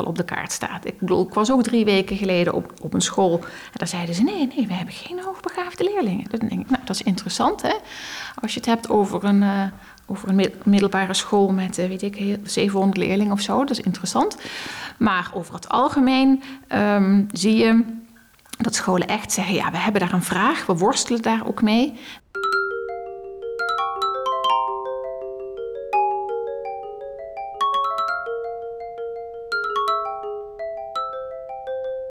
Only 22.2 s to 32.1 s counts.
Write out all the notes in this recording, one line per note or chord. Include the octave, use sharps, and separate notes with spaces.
G4 F6
E6
G4 F6
A#4
F5
G4
G4
A#4
F5 F6
E6
G5 C#6
G4
E6
C5
C6
E5
C6
G5 A#5
G4
C5
E5
G4
G4
A#4
C#5
G4 G#5
G4
A#4
C#5
G5
G#4
C#5
E5
G5
G#4
C#6
C#5 C#6
E6
E5
E6
F5 F6
A#4
F5
A#4
F5
A#4
F5
A#4
G#4 F6
E6
G#4
C#6
E5 E6
G5
G#4
G#4
E5
G5
C5 E6
C5
E5
G5
C5
C5